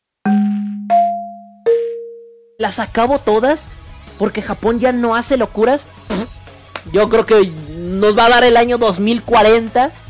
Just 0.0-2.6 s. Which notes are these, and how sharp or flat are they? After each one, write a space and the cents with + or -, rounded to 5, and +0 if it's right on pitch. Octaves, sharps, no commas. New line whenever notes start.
G#3 -20
F5 -15
A#4 -5